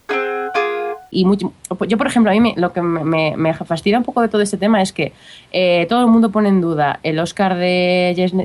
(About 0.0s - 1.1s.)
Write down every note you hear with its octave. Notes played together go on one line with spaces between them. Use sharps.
C4 D#4 G#4 F#5
A#3 F4 G#4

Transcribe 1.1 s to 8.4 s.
Y, yo, por ejemplo, a mí me- lo que me, me- fastidia un poco de todo este tema es que eh, todo el mundo pone en duda el Oscar de